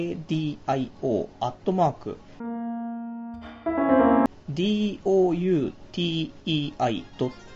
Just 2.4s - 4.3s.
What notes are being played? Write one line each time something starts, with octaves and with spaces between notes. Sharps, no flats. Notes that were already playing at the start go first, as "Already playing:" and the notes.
Already playing: A#3
E4
C#4
C4
A#3